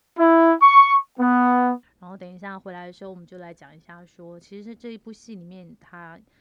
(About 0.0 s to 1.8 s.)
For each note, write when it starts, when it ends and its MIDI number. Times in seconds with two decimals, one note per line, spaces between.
0.17 0.53 64
0.60 0.95 85
1.18 1.71 59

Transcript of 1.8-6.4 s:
然后等一下回来的时候，我们就来讲一下说，其实这一部戏里面他